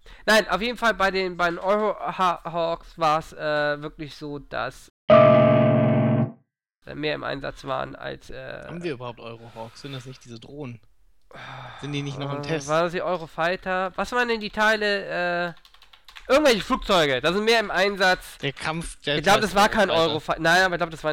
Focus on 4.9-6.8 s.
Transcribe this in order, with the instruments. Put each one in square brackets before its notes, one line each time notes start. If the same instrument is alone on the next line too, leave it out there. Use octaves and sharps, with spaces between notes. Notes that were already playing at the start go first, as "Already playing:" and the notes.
[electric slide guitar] A#2 C#3 A3 [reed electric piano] D#5 E5 D6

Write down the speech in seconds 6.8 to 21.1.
äh, mehr im Einsatz waren als. Äh, Haben wir überhaupt Eurohawks? Sind das nicht diese Drohnen? Sind die nicht noch im äh, Test? War das die Eurofighter? Was waren denn die Teile? Äh, irgendwelche Flugzeuge, da sind mehr im Einsatz. Der Kampf. Ich glaube, das war kein Eurofighter. Nein, aber ich glaube, das war